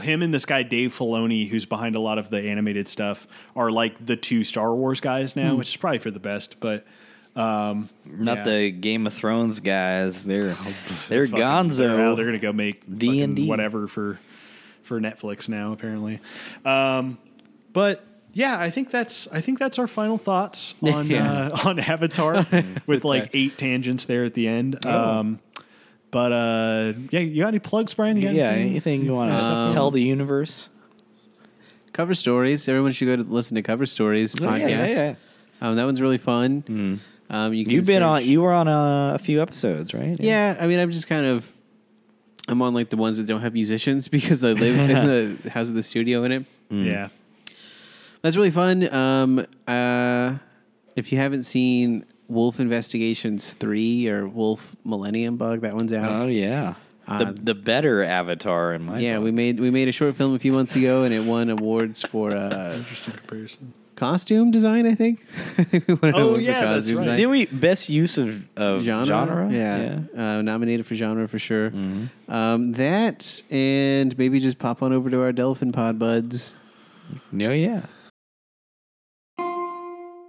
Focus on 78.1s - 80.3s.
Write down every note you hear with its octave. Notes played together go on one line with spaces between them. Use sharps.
F4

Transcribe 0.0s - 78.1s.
Him and this guy Dave Filoni, who's behind a lot of the animated stuff, are like the two Star Wars guys now, Hmm. which is probably for the best. But um, Not yeah. the Game of Thrones guys. They're they're Fucking- They're, they're going to go make D&D. whatever for for Netflix now, apparently. Um, but yeah, I think that's I think that's our final thoughts on Yeah. uh, on Avatar with like eight tangents there at the end. Um, but uh, yeah, you got any plugs, Brian? You got yeah, anything? anything you want to Um, tell the universe? cover stories. Everyone should go to listen to cover stories podcast. Oh, Yeah, yeah, yeah. Um, that one's really fun. Um, you can You've been on. You were on a, a few episodes, right? Yeah, I mean, I'm just kind of. I'm on like the ones that don't have musicians because I live in the house with the studio in it. Yeah. That's really fun. Um, uh, if you haven't seen Wolf Investigations three or Wolf Millennium Bug, that one's out. Oh yeah. Uh, the the better Avatar in my yeah, book. we made we made a short film a few months ago, and it won awards for uh, Interesting comparison. costume design. I think. We won an Oh, award for yeah, that's costume right. design. Did we best use of, of genre, genre? Yeah, Uh, nominated for genre for sure. Mm-hmm. Um, that and maybe just pop on over to our Delphin Pod buds. yeah. Oh, yeah.